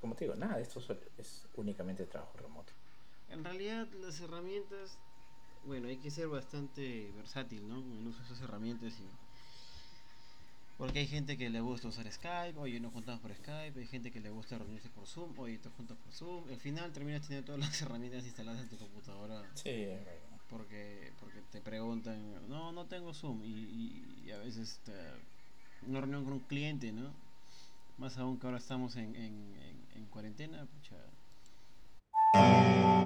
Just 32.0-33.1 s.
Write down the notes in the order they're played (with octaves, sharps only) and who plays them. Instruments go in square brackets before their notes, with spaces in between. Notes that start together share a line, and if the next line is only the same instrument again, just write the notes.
[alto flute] A5
[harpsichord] B1 G2
[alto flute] A5